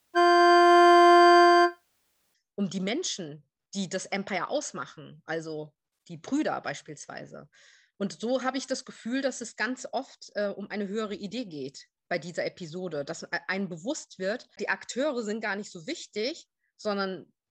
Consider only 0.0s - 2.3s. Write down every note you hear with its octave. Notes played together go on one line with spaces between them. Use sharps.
F4 G6